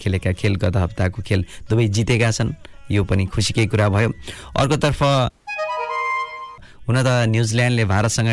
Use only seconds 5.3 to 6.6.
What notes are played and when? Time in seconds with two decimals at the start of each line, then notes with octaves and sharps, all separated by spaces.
5.47 G#5
5.57 D#5
5.68 B5
5.78 A#4
5.89 C6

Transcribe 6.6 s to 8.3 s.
हुन त न्युजिल्यान्डले भारतसँग